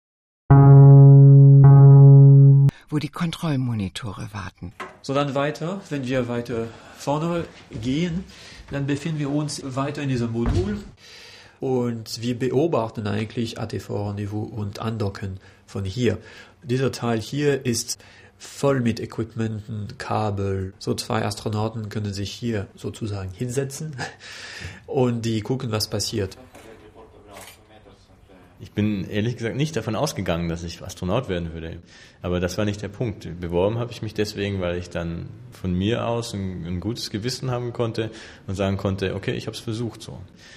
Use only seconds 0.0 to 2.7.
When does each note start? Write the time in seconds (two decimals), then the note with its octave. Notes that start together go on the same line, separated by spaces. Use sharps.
0.50 C#3
1.64 C#3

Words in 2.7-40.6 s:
wo die Kontrollmonitore warten. So dann weiter, wenn wir weiter vorne gehen, dann befinden wir uns weiter in diesem Modul und wir beobachten eigentlich ATV-Rendezvous und Andocken von hier. Dieser Teil hier ist voll mit Equipmenten, Kabel. So zwei Astronauten können sich hier sozusagen hinsetzen und die gucken, was passiert. Ich bin ehrlich gesagt nicht davon ausgegangen, dass ich Astronaut werden würde. Aber das war nicht der Punkt. Beworben habe ich mich deswegen, weil ich dann von mir aus ein, ein gutes Gewissen haben konnte und sagen konnte, okay, ich habe es versucht so.